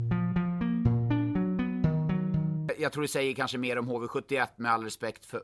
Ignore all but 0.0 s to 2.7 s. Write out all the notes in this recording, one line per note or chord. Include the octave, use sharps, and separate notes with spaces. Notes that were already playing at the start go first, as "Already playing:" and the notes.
Already playing: A#2
F3
F3
A#3
A#2
D4
F#3
B3
D#3
F#3
D#3